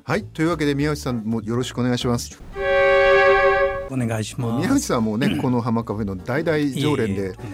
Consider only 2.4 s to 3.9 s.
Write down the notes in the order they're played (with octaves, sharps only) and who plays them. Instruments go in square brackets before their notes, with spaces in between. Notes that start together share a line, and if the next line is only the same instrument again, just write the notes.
[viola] G4 C#5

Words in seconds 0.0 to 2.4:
はいというわけで宮内さんもよろしくお願いします。